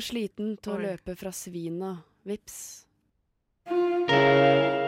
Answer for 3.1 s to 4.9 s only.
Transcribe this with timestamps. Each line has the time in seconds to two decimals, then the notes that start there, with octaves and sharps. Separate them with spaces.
3.68 F4
4.09 C#3 E4 A#4 F5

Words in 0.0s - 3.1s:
sliten til å løpe fra svina. Vips,